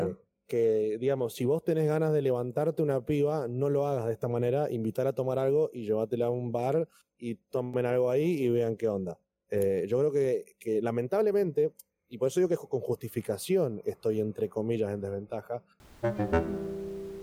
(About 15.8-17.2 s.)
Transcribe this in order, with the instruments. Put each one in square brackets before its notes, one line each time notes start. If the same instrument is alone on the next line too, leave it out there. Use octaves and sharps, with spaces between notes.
[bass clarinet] A#2 [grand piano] G#3
[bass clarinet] G#2 [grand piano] G3
[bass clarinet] E2 [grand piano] E3
[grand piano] G3